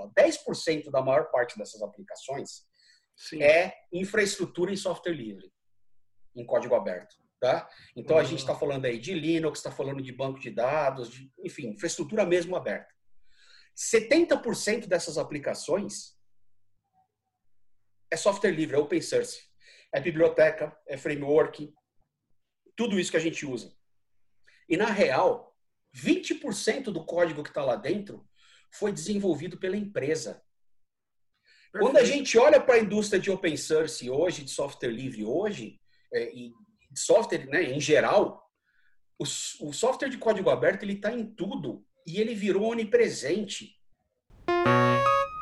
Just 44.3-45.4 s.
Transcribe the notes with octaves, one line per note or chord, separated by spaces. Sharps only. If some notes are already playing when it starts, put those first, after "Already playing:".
F4
B2 C#5
D#6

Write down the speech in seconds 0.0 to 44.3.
ó, 10% da maior parte dessas aplicações Sim. é infraestrutura em software livre, em código aberto. Tá? Então a gente está falando aí de Linux, está falando de banco de dados, de, enfim, infraestrutura mesmo aberta. 70% dessas aplicações é software livre, é open source. É biblioteca, é framework, tudo isso que a gente usa. E na real, 20% do código que está lá dentro foi desenvolvido pela empresa. Perfeito. Quando a gente olha para a indústria de open source hoje, de software livre hoje, é, e software, né, em geral, o, o software de código aberto ele está em tudo e ele virou onipresente.